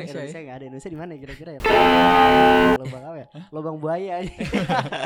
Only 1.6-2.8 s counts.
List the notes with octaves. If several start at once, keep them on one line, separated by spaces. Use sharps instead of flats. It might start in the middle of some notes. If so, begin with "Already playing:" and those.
A4 D#5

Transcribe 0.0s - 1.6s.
Indonesia. Ya? Indonesia nggak ada Indonesia di mana ya kira-kira ya?